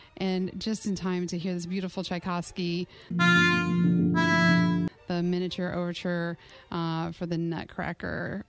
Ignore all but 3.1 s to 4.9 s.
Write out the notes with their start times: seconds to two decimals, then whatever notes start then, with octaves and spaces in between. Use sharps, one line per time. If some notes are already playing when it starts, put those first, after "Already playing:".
Already playing: F3 A#3
3.19 D3 F4
3.36 G2
3.52 A#3
3.67 F3
3.84 D3
3.99 G2
4.16 A#3 E4
4.32 F3
4.48 D3